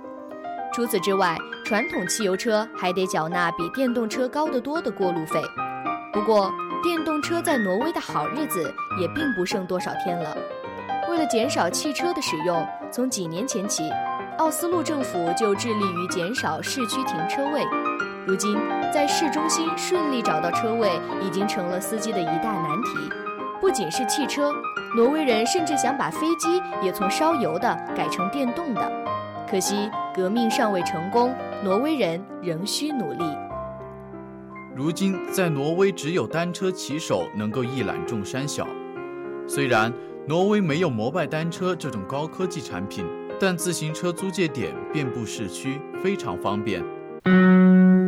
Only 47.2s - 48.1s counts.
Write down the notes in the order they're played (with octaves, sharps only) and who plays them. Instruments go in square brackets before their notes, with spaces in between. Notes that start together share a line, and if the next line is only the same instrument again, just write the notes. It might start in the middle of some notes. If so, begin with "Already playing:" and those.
[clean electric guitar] F#3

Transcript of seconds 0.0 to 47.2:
除此之外，传统汽油车还得缴纳比电动车高得多的过路费。不过，电动车在挪威的好日子也并不剩多少天了。为了减少汽车的使用，从几年前起，奥斯陆政府就致力于减少市区停车位。如今，在市中心顺利找到车位已经成了司机的一大难题。不仅是汽车，挪威人甚至想把飞机也从烧油的改成电动的。可惜，革命尚未成功，挪威人仍需努力。如今，在挪威只有单车骑手能够一览众山小。虽然挪威没有摩拜单车这种高科技产品，但自行车租借点遍布市区，非常方便。